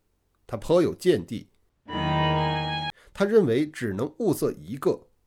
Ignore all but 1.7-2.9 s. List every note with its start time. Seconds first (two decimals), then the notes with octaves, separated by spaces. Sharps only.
1.90 E2 D#3 F#3 A#3 D#4 B5
2.38 G#5